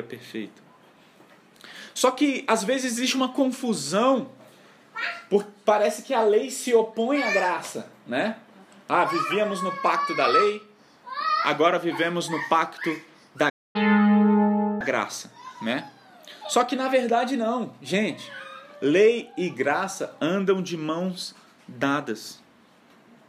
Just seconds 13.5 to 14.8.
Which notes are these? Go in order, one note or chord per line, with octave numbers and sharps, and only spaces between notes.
G#3 A4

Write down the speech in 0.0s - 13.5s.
perfeita. Só que às vezes existe uma confusão, porque parece que a lei se opõe à graça, né? Ah, vivíamos no pacto da lei, agora vivemos no pacto da